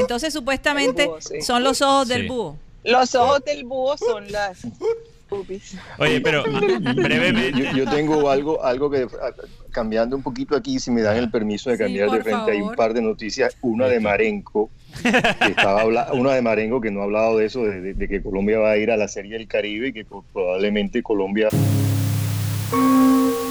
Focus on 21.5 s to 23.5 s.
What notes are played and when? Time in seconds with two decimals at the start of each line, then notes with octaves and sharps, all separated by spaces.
21.52 G#2 C#3 E3
22.72 C4 A#4 C#6